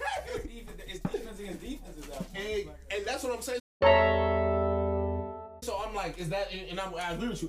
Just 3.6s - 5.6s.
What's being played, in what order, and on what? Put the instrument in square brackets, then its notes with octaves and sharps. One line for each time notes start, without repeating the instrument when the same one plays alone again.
[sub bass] E2 [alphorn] G3 [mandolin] A4 E5 [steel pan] C#5 A#5